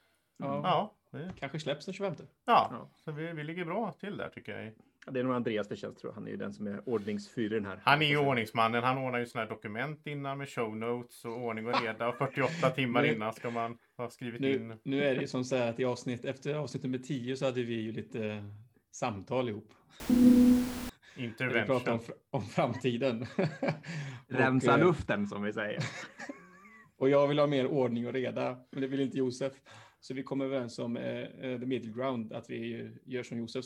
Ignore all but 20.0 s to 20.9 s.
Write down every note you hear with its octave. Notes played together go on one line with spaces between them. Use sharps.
B3
B3